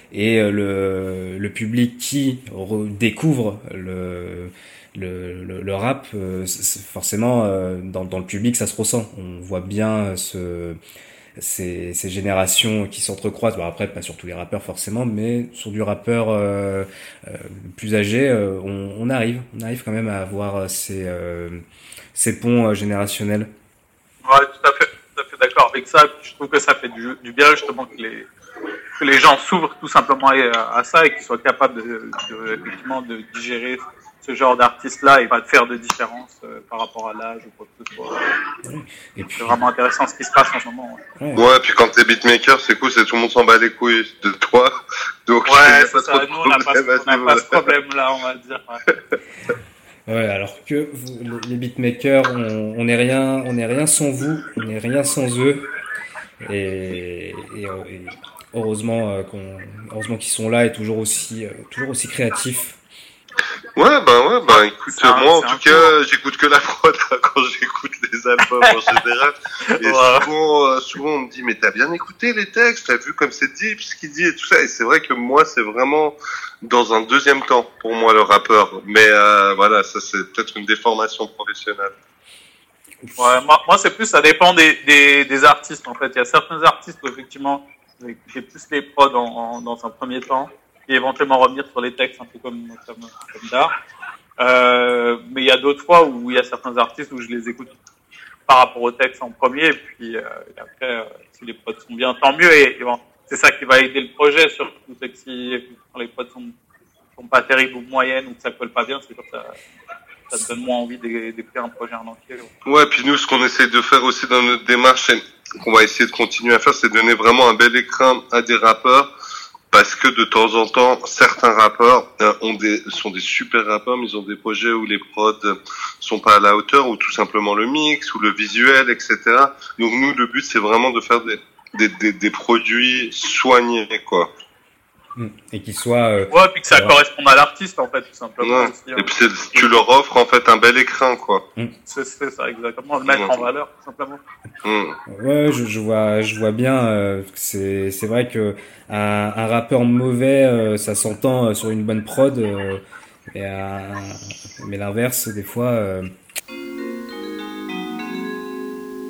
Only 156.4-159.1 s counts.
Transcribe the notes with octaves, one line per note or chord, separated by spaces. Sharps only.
A#3 C#4 F4 C5
C4 F#4 A#4
G#3 D#4 F#4 A#4
G#4
G#3 C4 D#4 F#4
F#3 A#3 D#4 F#4
G#3 C4 F#4 G#4
G#4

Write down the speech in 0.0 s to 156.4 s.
et le le public qui découvre le le, le, le rap, forcément, dans, dans le public, ça se ressent. On voit bien ce, ces, ces générations qui s'entrecroisent. Bon, après, pas sur tous les rappeurs forcément, mais sur du rappeur euh, euh, plus âgé, euh, on, on, arrive, on arrive quand même à avoir ces, ces ponts générationnels. Ouais, tout à fait, tout à fait d'accord avec ça. Je trouve que ça fait du, du bien justement que les, que les gens s'ouvrent tout simplement à, à ça et qu'ils soient capables de, de, effectivement de digérer ce genre d'artiste-là et pas de faire de différence euh, par rapport à l'âge ou quoi que ce soit. C'est vraiment intéressant ce qui se passe en ce moment. Ouais, ouais puis quand t'es beatmaker, c'est cool, c'est tout le monde s'en bat les couilles de toi. Donc, ouais, c'est ça. Nous, on n'a pas, pas, ce problème-là, on va dire. Ouais. alors que les beatmakers, on n'est rien, on n'est rien sans vous, on n'est rien sans eux, et, et, heureusement euh, qu'on, heureusement qu'ils sont là et toujours aussi, euh, toujours aussi créatifs. Ouais, bah ouais, bah écoute, moi en tout cas, j'écoute que la prod quand j'écoute les albums en général. Et souvent, euh, souvent, on me dit, mais t'as bien écouté les textes, t'as vu comme c'est dit, ce qu'il dit et tout ça. Et c'est vrai que moi, c'est vraiment dans un deuxième temps pour moi le rappeur. Mais euh, voilà, ça c'est peut-être une déformation professionnelle. Ouais, moi, moi c'est plus, ça dépend des, des, des, artistes en fait. Il y a certains artistes où effectivement, j'ai plus les prods en, dans un premier temps et éventuellement revenir sur les textes un peu comme, comme, comme d'art. Euh, mais il y a d'autres fois où il y a certains artistes où je les écoute par rapport au texte en premier, et puis euh, et après, euh, si les prods sont bien, tant mieux. Et, bon, c'est ça qui va aider le projet, surtout que si les prods sont, sont pas terribles ou moyennes ou que ça colle pas bien, c'est comme ça ça te donne moins envie d'écrire un projet en entier. Ouais, puis nous, ce qu'on essaie de faire aussi dans notre démarche, qu'on va essayer de continuer à faire, c'est donner vraiment un bel écran à des rappeurs parce que de temps en temps, certains rappeurs euh, ont des, sont des super rappeurs, mais ils ont des projets où les prods sont pas à la hauteur, ou tout simplement le mix, ou le visuel, etc. Donc nous, le but, c'est vraiment de faire des, des, des, des produits soignés, quoi. Mm. et qu'il soit euh, ouais puis que ça corresponde à l'artiste en fait tout simplement ouais. et puis tu leur offres en fait un bel écran quoi mm. c'est ça exactement le mettre en valeur tout simplement mm. ouais je, je, vois je vois bien euh, c'est c'est vrai que un, un rappeur mauvais euh, ça s'entend euh, sur une bonne prod euh, et mais l'inverse des fois